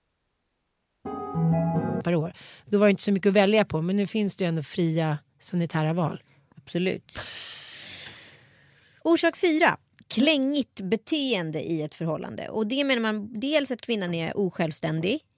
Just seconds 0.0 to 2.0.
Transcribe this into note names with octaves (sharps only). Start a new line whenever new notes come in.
C4 C#4 G#4 F#5
E3
C#4 E5 G#5
A2 D#3 F#3 B3 A#4 C5